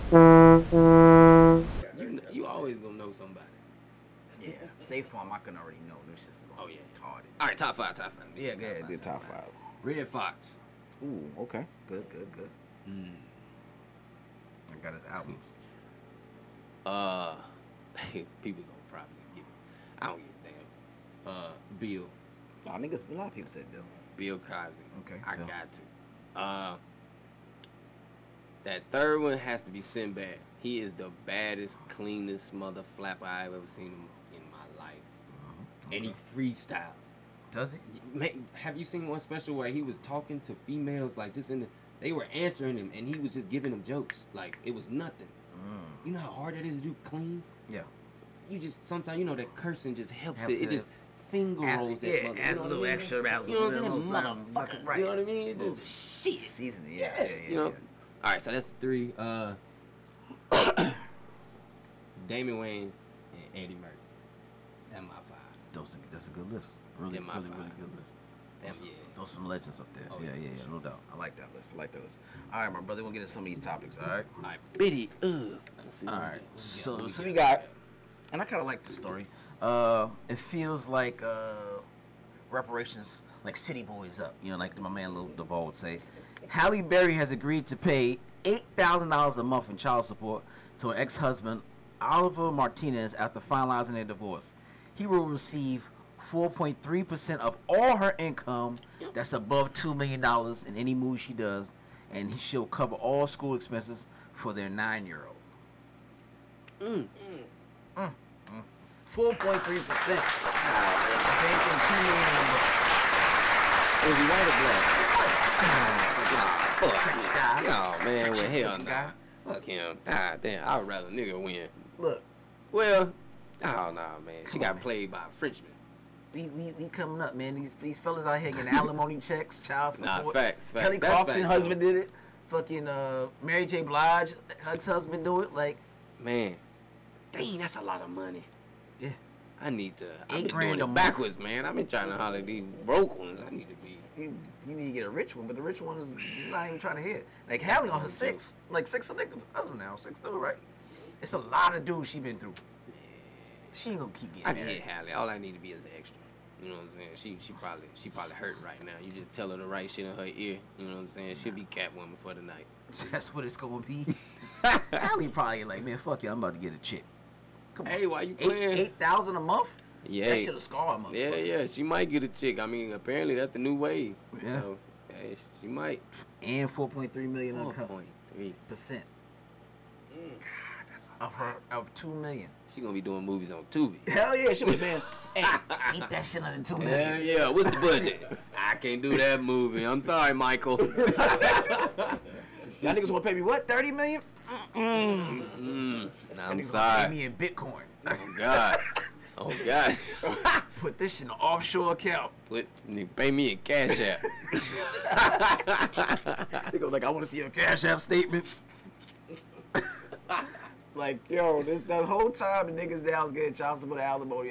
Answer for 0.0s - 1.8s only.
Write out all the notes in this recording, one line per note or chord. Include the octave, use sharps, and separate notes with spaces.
E3
E3